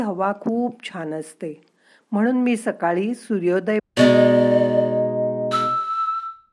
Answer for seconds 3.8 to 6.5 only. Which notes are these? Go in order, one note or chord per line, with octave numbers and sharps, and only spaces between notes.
B2 G#3 D#4 D5
E6